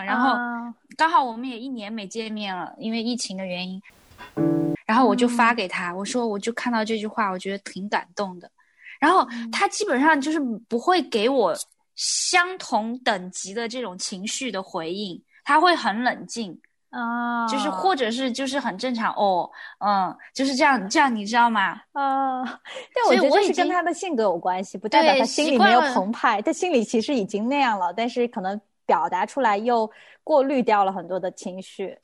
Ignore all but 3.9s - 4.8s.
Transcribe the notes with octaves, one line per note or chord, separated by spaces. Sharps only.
D3 E3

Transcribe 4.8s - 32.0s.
然后我就发给他，我说我就看到这句话，我觉得挺感动的。然后他基本上就是不会给我相同等级的这种情绪的回应，他会很冷静。啊，就是或者是就是很正常哦，嗯，就是这样，这样你知道吗？啊，但我觉得这是跟他的性格有关系，不代表他心里没有澎湃，他心里其实已经那样了，但是可能表达出来又过滤掉了很多的情绪。